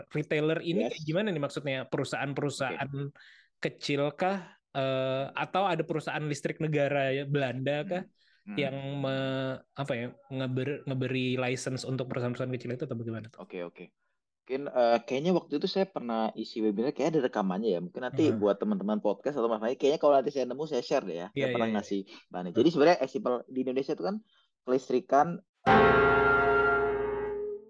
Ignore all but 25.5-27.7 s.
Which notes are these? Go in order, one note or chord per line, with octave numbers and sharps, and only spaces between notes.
A#1 E2 C3 A3 C4 G#4 F5